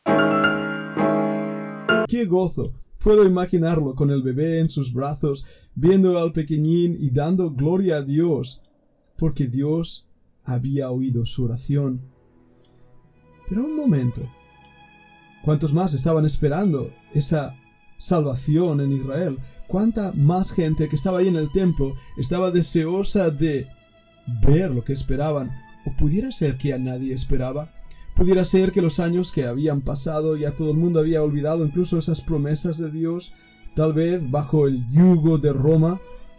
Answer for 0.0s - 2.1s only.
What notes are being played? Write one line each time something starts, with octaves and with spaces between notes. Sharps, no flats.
D#3 G#3 C#4 E4
F6
E6
F6
D#3 G#3 C#4 E4
F3 A3 F6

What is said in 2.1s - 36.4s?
¡Qué gozo! Puedo imaginarlo con el bebé en sus brazos, viendo al pequeñín y dando gloria a Dios, porque Dios había oído su oración. Pero un momento. ¿Cuántos más estaban esperando esa salvación en Israel? ¿Cuánta más gente que estaba ahí en el templo estaba deseosa de ver lo que esperaban? ¿O pudiera ser que a nadie esperaba? Pudiera ser que los años que habían pasado ya todo el mundo había olvidado incluso esas promesas de Dios, tal vez bajo el yugo de Roma,